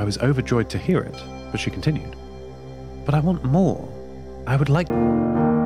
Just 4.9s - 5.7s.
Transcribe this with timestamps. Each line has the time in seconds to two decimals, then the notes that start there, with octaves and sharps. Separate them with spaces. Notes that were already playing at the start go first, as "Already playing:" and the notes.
Already playing: F1 D#2 D#3 A#3 F4
5.35 D#2 D#3 A#3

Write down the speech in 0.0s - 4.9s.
was overjoyed to hear it, but she continued. But I want more. I would like